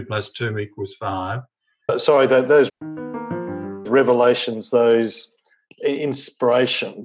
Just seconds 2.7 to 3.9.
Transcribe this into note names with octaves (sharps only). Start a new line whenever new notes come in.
D#3
B3
A#3
F3
G2
G3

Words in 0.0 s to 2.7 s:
plus two equals five? Sorry, those